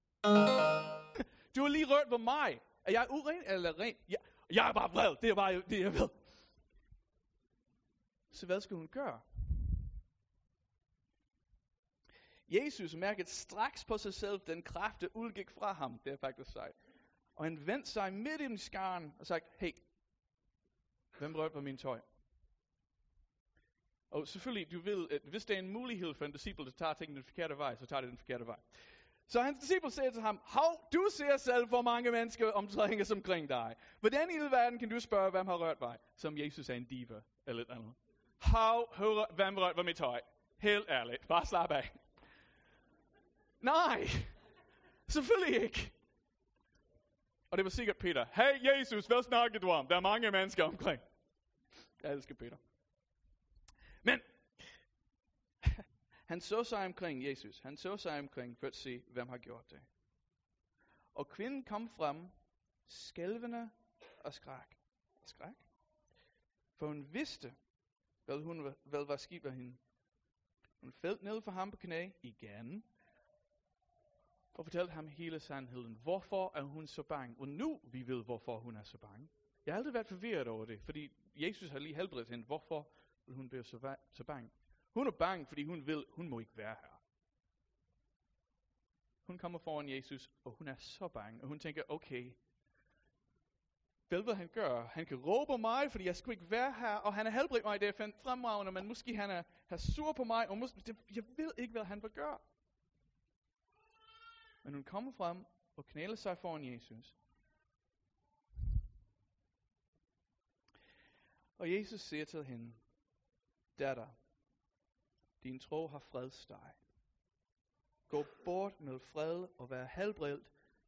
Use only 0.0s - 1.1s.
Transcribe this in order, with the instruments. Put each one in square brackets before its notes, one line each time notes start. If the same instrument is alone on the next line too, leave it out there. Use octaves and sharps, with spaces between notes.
[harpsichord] G#3
D#3
C4
D#3